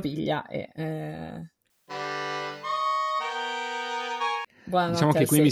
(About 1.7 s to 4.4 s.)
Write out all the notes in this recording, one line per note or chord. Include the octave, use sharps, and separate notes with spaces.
D3 G3 B4
D#5 C#6
B3 A#4 G5
A#4 G#5 C#6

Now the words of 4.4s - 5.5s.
diciamo che qui mi